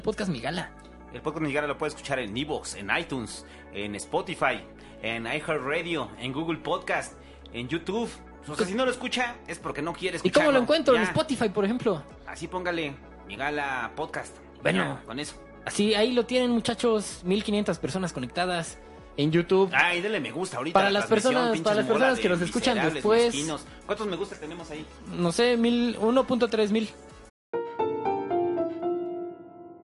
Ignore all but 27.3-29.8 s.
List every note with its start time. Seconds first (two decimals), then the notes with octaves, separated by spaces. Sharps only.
27.53 A#4 A#5
27.79 A4 A5
28.05 G4 G5
28.30 F4 F5
28.56 E4 E5
28.82 F4 F5